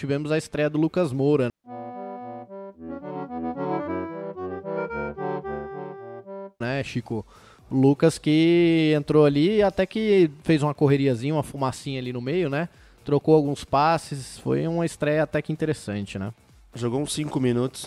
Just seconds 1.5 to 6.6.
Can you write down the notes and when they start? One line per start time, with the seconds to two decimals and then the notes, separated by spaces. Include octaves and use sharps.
1.67 A#2 B3
1.94 G3
2.21 A#2
2.48 G3
2.75 E2
2.88 C#4
3.01 D3 F#3 D4
3.15 C#4
3.28 E2 B3
3.42 B3
3.55 D3 F#3 C#4
3.69 E4
3.78 D4
3.82 F#2
3.87 E4
4.09 E3 G3
4.36 F#2 F#4
4.50 G4
4.63 E3 G3
4.76 A#4
4.89 D2 A#4
5.17 D3 F#3 G4
5.44 D2 G4
5.70 D3 F#3
5.97 A#2
6.25 G3